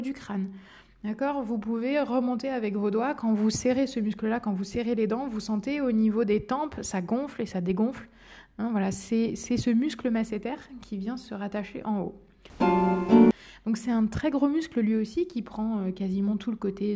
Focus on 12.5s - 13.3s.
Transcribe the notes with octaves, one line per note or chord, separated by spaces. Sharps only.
F#3 G3 F4 F5 A5
F#3 A3 A#3 D4 A#4